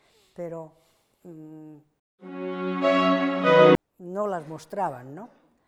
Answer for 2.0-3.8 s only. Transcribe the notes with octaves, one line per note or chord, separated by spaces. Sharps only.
F#3 C#4
C#5 E5
D#3 F#3 C#4 B4 D#5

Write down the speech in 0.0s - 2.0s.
pero mm,